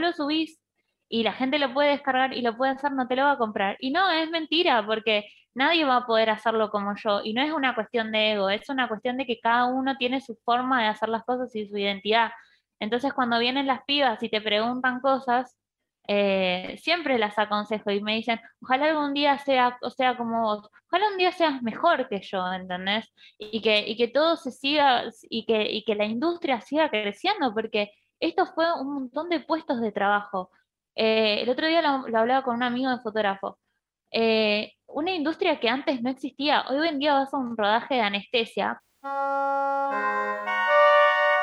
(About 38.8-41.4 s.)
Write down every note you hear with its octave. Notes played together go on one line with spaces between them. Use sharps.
C#4
G#3 C5
F#5 A#5 C#6
D5